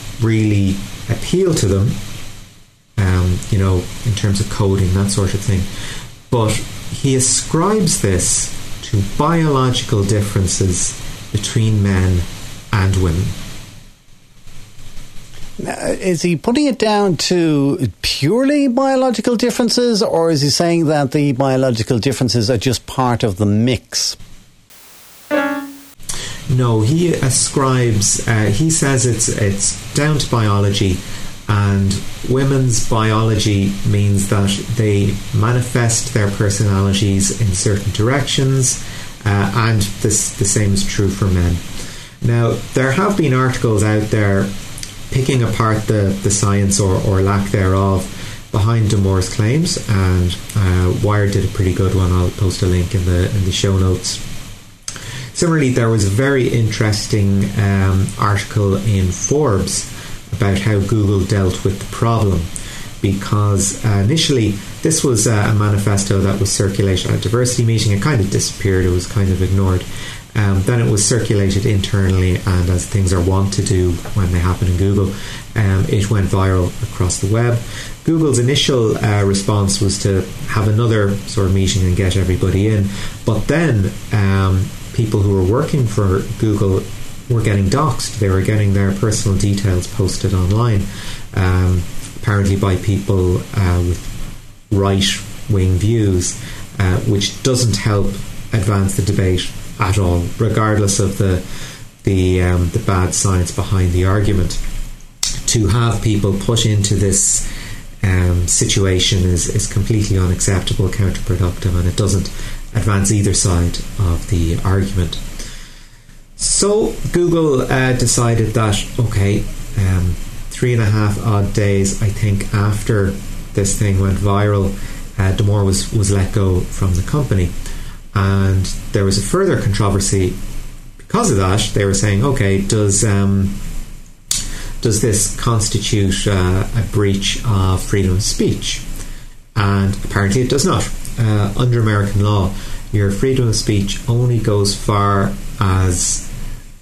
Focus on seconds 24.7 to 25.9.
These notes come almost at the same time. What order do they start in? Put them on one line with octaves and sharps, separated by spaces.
D4 C#5 C#4